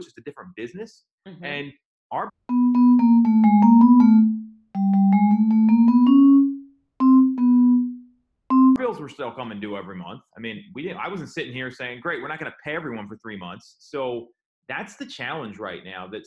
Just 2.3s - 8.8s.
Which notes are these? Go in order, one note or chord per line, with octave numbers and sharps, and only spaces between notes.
B3
B3
A#3
A3
G#3
A#3
B3
A3
G3
G3
G#3
A3
A3
A#3
B3
C#4
C4
B3
C4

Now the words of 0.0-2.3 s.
It's just a different business. Mm-hmm. And our